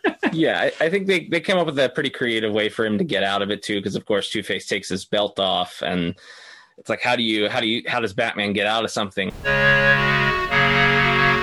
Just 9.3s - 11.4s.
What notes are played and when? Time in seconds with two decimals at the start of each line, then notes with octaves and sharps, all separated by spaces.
9.44 C#3 G#3 C#5
9.97 F#4
10.50 C#3 F#3 A#3 G#4
11.03 F#4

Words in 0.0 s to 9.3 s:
yeah, I, I, think they, they came up with a pretty creative way for him to get out of it too, because of course Two Face takes his belt off and it's like how do you how do you how does Batman get out of something